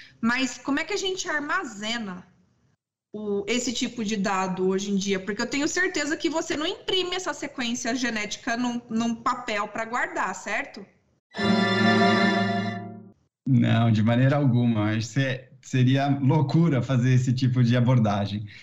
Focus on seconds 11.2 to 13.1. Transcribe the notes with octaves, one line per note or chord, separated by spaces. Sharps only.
A2 F#3 G3 F5 A6 B6